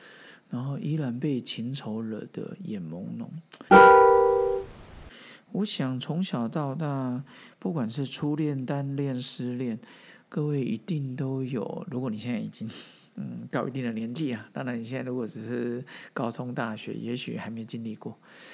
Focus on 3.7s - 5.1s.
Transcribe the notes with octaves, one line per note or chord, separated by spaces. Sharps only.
G4 A#4 B4 B5